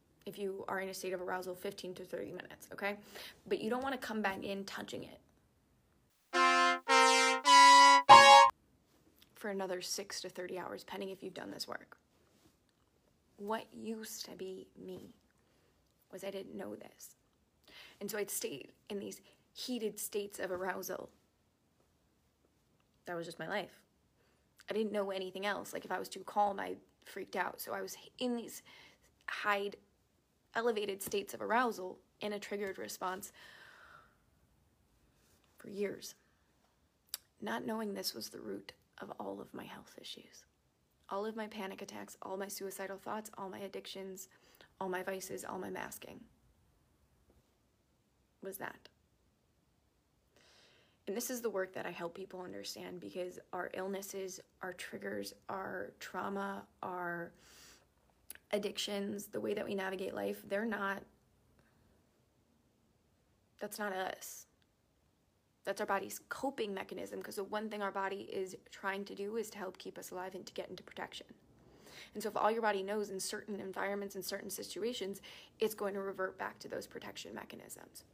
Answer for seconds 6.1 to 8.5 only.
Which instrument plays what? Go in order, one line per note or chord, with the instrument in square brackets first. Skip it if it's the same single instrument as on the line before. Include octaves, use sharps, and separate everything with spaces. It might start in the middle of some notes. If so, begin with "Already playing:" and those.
[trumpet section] C4 F4
C4 A#4
C#4 B5
[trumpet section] C#5 [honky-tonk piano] G#5 A#5 C6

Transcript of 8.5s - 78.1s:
for another six to 30 hours, depending if you've done this work. What used to be me was I didn't know this. And so I'd stayed in these heated states of arousal. That was just my life. I didn't know anything else. Like if I was too calm, I freaked out. So I was in these high, elevated states of arousal in a triggered response for years. Not knowing this was the root of all of my health issues. All of my panic attacks, all my suicidal thoughts, all my addictions, all my vices, all my masking was that. And this is the work that I help people understand because our illnesses, our triggers, our trauma, our addictions, the way that we navigate life, they're not, that's not us. That's our body's coping mechanism because the one thing our body is trying to do is to help keep us alive and to get into protection. And so, if all your body knows in certain environments and certain situations, it's going to revert back to those protection mechanisms.